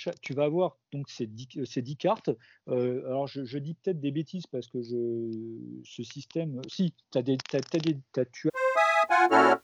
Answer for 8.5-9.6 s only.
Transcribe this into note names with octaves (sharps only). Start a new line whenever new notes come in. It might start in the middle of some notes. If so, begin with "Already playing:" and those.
C5
E5 G#5 D#6
F4 F#5 G#5
A#2 C#4 E4 F#4 A4 F6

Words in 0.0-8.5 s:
tu vas avoir donc ces 10, ces 10 cartes. Euh, alors, je, dis peut-être des bêtises parce que ce système, si, as des, tu